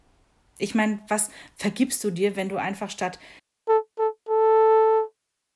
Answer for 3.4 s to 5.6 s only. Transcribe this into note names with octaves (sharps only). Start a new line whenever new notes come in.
A4
A4
A4